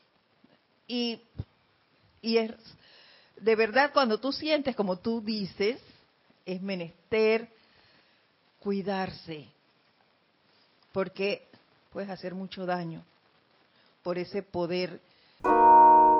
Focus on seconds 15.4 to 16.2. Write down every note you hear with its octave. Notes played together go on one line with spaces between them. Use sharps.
A#3 D#4 F#4 B4